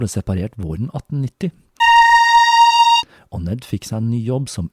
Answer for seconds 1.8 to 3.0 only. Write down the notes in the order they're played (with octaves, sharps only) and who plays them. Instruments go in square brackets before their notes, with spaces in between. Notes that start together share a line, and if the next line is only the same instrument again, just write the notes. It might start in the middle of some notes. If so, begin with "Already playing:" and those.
Already playing: [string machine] A#5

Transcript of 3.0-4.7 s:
og Ned fikk seg en ny jobb som